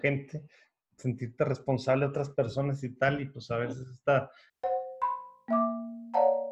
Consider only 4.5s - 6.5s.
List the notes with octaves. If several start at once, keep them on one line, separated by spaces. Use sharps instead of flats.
C5 F#5
B5 C6
A#3 E5 D6
C#5 D5 F5 F#5 A5 A#5